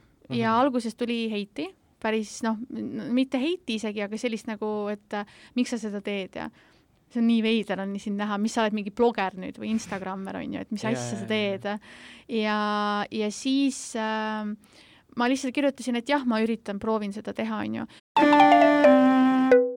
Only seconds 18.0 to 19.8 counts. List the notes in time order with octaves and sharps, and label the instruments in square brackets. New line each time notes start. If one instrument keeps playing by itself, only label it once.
[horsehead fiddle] D4 [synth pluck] A5
[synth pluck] A5
G5
F5
E5
[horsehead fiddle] C4 [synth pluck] D5
[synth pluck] B4